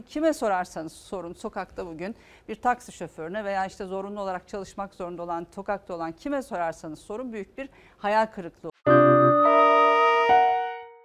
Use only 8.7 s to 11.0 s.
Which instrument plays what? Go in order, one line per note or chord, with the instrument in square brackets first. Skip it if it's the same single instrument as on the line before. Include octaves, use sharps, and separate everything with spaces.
[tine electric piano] C3 F4 G6 [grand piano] D4 [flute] D#6
[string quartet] A#4 [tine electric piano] E5 B5
[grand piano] F#5